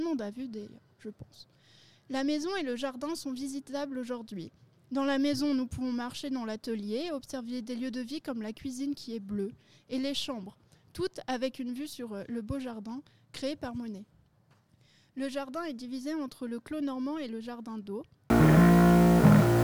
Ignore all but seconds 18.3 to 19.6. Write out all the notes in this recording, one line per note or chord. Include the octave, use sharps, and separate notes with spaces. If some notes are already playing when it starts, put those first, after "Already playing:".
Already playing: A#1 A#2
D#3
F3
A#1 A#2 D#3 G#3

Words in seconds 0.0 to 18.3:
le monde a vu d'ailleurs, je pense. La maison et le jardin sont visitables aujourd'hui. Dans la maison, nous pouvons marcher dans l'atelier, observer des lieux de vie comme la cuisine qui est bleue et les chambres, toutes avec une vue sur euh, le beau jardin créé par Monet. Le jardin est divisé entre le clos normand et le jardin d'eau.